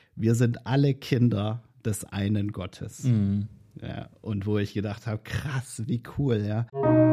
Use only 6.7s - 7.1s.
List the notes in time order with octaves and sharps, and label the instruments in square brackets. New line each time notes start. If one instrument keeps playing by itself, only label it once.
[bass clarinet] C#3
[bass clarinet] B2 [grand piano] D#4